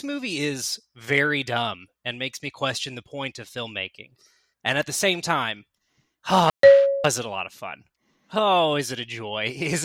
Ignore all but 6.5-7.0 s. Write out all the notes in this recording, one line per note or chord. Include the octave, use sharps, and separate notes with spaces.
C#5